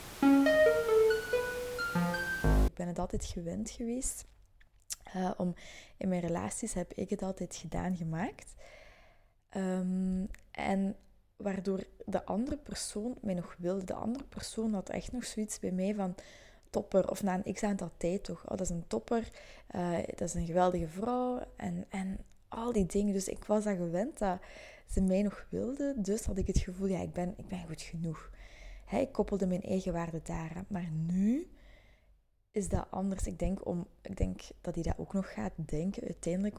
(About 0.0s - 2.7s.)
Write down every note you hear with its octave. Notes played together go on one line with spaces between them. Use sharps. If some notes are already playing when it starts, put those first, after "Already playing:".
C#4
D#5
A#4
A4
F#6
B4
F6
F3
G6
G#1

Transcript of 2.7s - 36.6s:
Ik ben het altijd gewend geweest. Uh, om, in mijn relaties heb ik het altijd gedaan, gemaakt. Um, en waardoor de andere persoon mij nog wilde. De andere persoon had echt nog zoiets bij mij van topper. Of na een x-aantal tijd toch. Oh, dat is een topper. Uh, dat is een geweldige vrouw. En, en al die dingen. Dus ik was dat gewend dat ze mij nog wilden. Dus had ik het gevoel, ja, ik ben, ik ben goed genoeg. ik koppelde mijn eigen waarde daaraan. Maar nu is dat anders. Ik denk, om, ik denk dat hij dat ook nog gaat denken uiteindelijk.